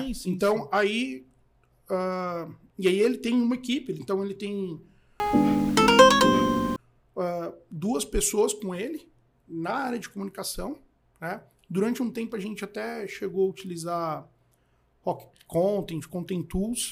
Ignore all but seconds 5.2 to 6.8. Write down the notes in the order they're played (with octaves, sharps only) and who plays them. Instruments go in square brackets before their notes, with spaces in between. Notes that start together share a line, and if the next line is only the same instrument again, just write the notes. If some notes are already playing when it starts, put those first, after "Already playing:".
Already playing: [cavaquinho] G#4
[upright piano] D#3 G#3 B3 D4
[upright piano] E3 G#3 C4 [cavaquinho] A4
[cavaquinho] A#4
C5
C#5
[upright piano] A#2 F#3 B3 D4 G4 [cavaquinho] C5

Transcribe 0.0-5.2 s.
Sim, sim, Então sim. aí ah, e aí ele tem uma equipe, então ele tem